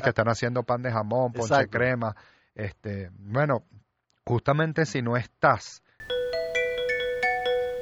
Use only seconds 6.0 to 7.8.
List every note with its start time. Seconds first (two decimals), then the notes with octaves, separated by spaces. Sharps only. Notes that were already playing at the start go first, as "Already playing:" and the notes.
Already playing: A6
6.10 B4
6.33 E5
6.55 B4 B6 D7
6.78 B4
6.89 A6 C#7
7.00 B4
7.23 F#5 A6 C#7
7.46 B4